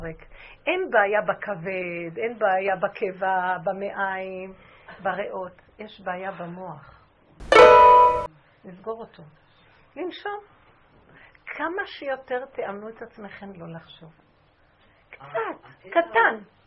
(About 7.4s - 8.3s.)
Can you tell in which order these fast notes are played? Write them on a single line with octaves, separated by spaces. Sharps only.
D5 A4 B4 D#5